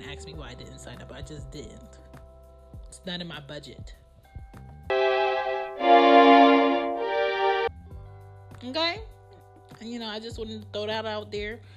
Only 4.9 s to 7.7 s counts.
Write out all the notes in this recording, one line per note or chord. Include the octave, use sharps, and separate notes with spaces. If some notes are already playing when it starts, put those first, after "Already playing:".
Already playing: G4 C5 E5 G#5
C#4 F4 A#4 D5 F5
G4 A#4 D5 G5